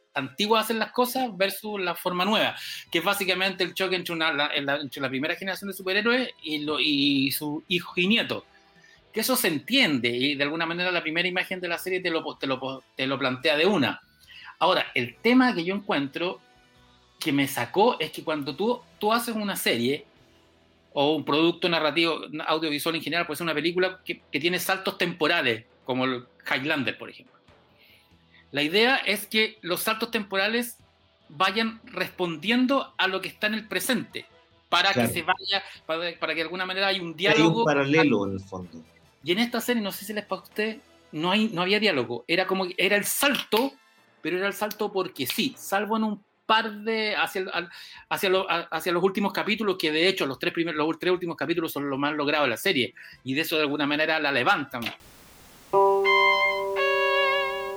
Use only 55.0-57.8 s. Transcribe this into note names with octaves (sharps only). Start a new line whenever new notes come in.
G3
C6
C#5